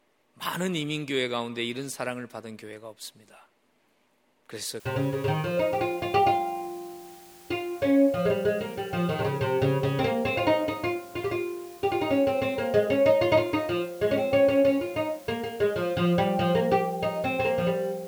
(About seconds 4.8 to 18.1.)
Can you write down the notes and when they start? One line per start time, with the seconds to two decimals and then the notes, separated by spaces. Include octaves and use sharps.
4.85 C3
4.96 C#3
5.12 C#3
5.24 C#3
5.28 D#3
5.44 F3
5.59 D#4
5.73 G4
5.81 F4
6.02 F4
6.14 G4
6.26 F4
7.50 F4
7.82 C#4
8.14 F3
8.25 G#3
8.30 G3
8.45 G#3
8.61 A#3
8.77 G3
8.93 F3
9.09 D#3
9.19 C3
9.24 C#3
9.41 C3
9.62 C#3
9.83 C#3
9.99 C4
10.04 A#3
10.25 C4
10.37 F4
10.47 D#4
10.68 D#4
10.84 F4
11.15 F4
11.24 G4
11.31 F4
11.83 G4
11.92 F4
12.01 D#4
12.10 C#4
12.27 C4
12.42 C4
12.58 A#3
12.74 G#3
12.90 C#4
13.06 D#4
13.21 F4
13.32 D#4
13.37 F4
13.53 D#4
13.69 F3
14.01 G#3
14.11 C#4
14.17 C4
14.33 C#4
14.48 C#4
14.65 C#4
14.81 F4
14.96 D#4
15.28 A#3
15.44 A#3
15.60 G#3
15.76 F3
15.97 F3
16.18 G3
16.39 F3
16.55 A#3
16.71 G4
17.03 D#4
17.24 C4
17.40 C4
17.45 A#3
17.58 F3
17.67 G3